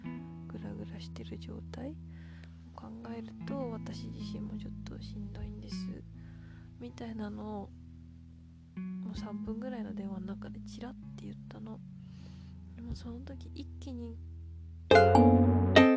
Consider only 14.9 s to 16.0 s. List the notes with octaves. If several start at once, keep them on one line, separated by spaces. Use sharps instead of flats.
F#2 G#4 A4 C5 F5 F#6
A#3 B3 D4 G#5
C4 A4 D#5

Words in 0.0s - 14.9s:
グラグラしてる状態を考えると私自身もちょっとしんどいんです。みたいなのを もう3分ぐらいの電話の中でチラッて言ったの。でもその時一気に